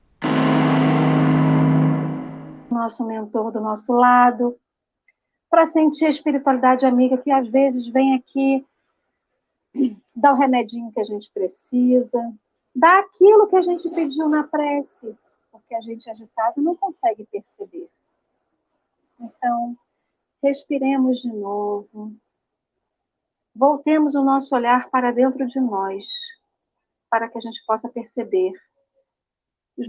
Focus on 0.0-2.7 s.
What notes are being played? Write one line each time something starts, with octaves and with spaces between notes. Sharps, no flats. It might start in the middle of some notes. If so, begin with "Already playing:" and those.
D#3 F#3 A3 B3 C4